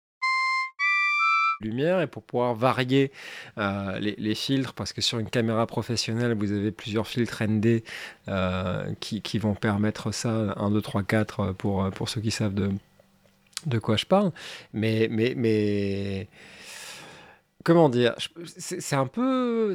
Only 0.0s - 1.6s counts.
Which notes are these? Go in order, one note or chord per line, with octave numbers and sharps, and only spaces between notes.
C6
D6 B6
E6